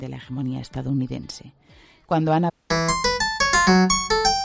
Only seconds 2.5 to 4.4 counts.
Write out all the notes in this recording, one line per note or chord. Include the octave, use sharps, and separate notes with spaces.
E3
C6
B4
A5
C#5
F4
F#3
C#6
A4
G5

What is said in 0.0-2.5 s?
de la hegemonía estadounidense. Cuando Ana